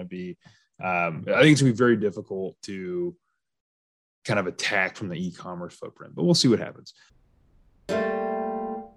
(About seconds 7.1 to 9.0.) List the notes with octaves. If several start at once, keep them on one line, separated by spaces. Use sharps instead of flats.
G3 A3 A#3 F4